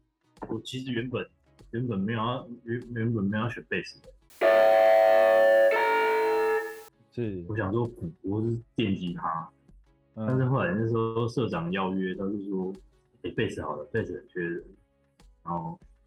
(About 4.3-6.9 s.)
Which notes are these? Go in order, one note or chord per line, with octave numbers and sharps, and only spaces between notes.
C#5 E5
A4 A#5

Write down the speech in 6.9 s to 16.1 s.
是我想说补我是电吉他。但是后来那时候社长邀约，他就说：“哎，贝斯好了，贝斯很缺人。”然后，